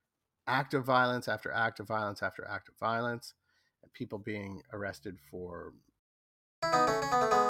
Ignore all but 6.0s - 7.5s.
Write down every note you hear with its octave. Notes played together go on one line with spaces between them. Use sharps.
E4
B3 D#4
A3 C#4
C#4
B3
A3
G#3 B3